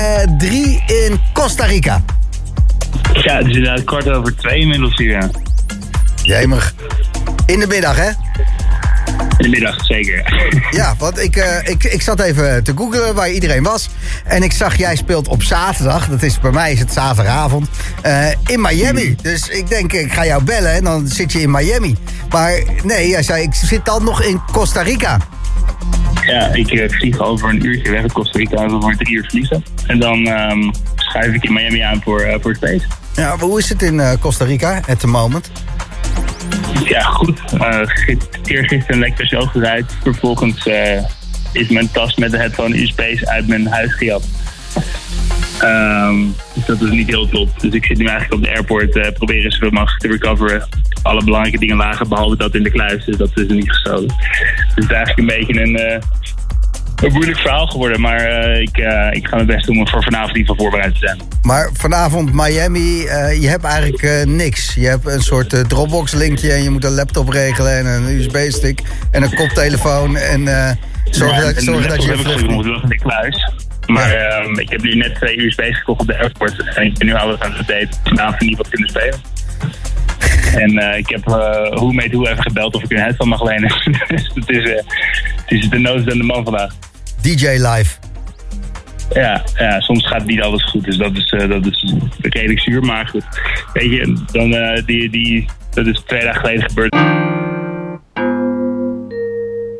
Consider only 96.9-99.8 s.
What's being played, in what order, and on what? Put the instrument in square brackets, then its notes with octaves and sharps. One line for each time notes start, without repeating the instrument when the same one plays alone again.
[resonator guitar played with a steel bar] D#3 F3 D4
[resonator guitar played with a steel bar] G#2 [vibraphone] B3 F4 C5
[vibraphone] A#4